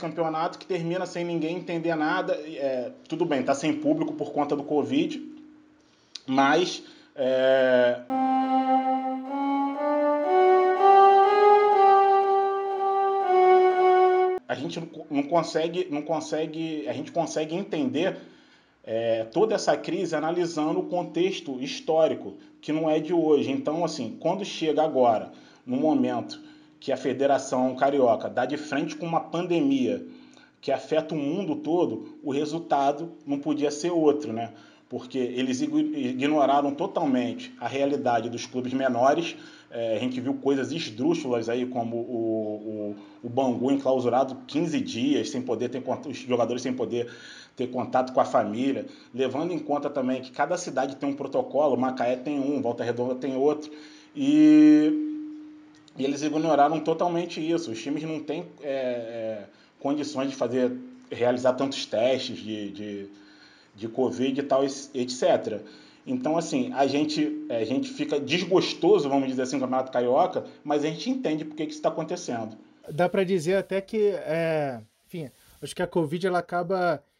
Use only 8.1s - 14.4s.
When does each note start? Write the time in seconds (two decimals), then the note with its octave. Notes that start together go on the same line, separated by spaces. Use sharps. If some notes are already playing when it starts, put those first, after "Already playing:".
Already playing: C4
9.28 C#4
9.78 D4
10.26 F#4
10.77 G4
11.26 G#4
11.75 G4
12.25 G4
12.75 G4
13.24 F#4
13.74 F#4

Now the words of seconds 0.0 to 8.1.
campeonato que termina sem ninguém entender nada. É, tudo bem, está sem público por conta do Covid, mas é,